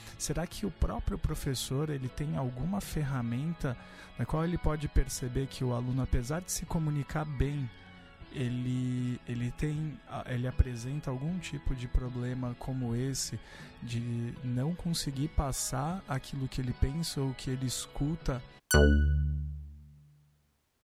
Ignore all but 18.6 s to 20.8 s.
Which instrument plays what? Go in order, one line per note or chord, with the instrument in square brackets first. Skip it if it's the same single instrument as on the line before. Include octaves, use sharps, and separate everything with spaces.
[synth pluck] D2 F#6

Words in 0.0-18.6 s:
Será que o próprio professor ele tem alguma ferramenta na qual ele pode perceber que o aluno, apesar de se comunicar bem ele, ele tem ele apresenta algum tipo de problema como esse de não conseguir passar aquilo que ele pensa ou que ele escuta